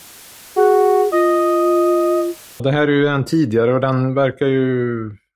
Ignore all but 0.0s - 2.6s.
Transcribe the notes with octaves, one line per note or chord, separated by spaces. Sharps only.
F#4 G#4
F4 D#5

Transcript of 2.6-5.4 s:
det här är ju en tidigare och den verkar ju...